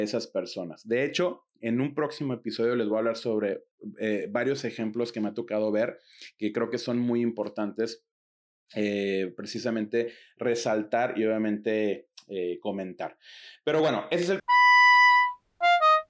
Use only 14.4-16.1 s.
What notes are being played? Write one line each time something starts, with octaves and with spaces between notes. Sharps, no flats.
B5
F5
D#5